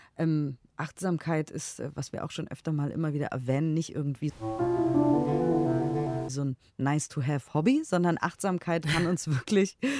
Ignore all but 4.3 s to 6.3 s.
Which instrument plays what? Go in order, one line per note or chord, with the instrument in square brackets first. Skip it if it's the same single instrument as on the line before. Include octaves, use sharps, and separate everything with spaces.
[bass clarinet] A2
[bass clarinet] B2 [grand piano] F4
[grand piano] E4
[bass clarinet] C3
[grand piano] D4
[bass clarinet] D3 [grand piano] B3
[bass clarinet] D3
[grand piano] F4
[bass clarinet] E3
[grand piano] E4
[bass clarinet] D3
C3
D3
D3
C3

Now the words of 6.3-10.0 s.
so ein nice-to-have-Hobby, sondern Achtsamkeit kann uns wirklich